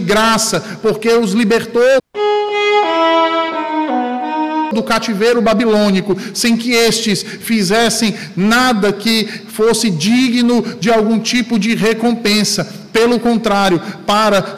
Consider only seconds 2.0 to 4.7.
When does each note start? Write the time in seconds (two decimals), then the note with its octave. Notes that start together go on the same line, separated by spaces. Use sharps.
2.16 G#4
2.51 G#4
2.86 E4
3.55 D#4
3.89 B3
4.24 D#4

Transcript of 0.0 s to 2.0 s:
graça, porque os libertou